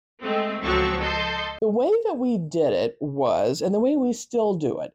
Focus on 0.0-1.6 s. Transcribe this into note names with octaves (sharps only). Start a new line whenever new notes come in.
G#3 A3 C4
C#2 F3 F#3 C4 A4 C#6
A4 D#5 C6 G6